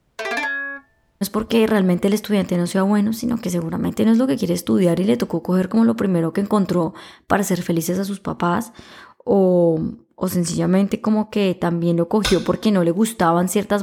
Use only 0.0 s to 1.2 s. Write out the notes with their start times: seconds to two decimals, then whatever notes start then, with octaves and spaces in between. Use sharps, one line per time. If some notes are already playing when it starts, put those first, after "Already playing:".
0.19 A3
0.25 G4
0.31 A#3
0.37 D4
0.43 C#4